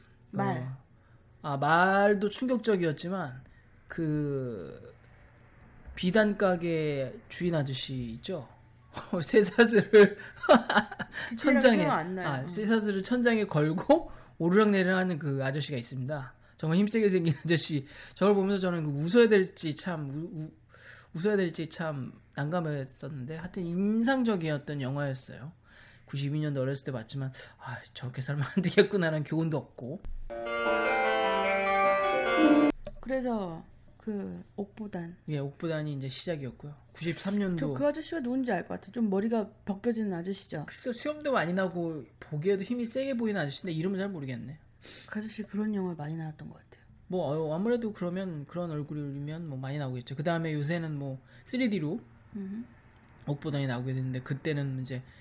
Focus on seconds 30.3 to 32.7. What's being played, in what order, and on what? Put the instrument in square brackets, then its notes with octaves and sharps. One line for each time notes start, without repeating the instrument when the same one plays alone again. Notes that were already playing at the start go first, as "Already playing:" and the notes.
Already playing: [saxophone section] A#2
A#3
[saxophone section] A2 [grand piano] D5
[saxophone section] C4
A3
G3
G3
G4
[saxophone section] C3 [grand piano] D5
[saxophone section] F#4
[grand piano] C5
[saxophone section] A#3
[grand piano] D#4
[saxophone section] D3 [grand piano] D4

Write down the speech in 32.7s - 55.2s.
그래서 그 옥보단. 예 옥보단이 이제 시작이었고요. 93년도 저 그 아저씨가 누군지 알 것 같아. 좀 머리가 벗겨지는 아저씨죠. 글쎄요, 수염도 많이 나고 보기에도 힘이 세게 보이는 아저씨인데 이름은 잘 모르겠네. 그 아저씨 그런 영화 많이 나왔던 것 같아요. 뭐 어, 아무래도 그러면 그런 얼굴이면 뭐 많이 나오겠죠. 그 다음에 요새는 뭐 3D로 음. 옥보단이 나오게 됐는데 그때는 이제